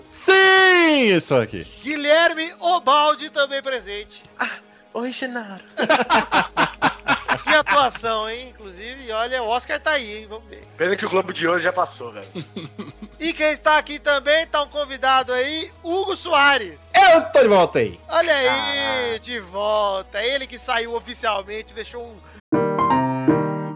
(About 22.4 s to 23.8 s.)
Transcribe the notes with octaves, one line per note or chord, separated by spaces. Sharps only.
D#3 G3 A#3
C6
C3 A#5
D#3 G3 A#3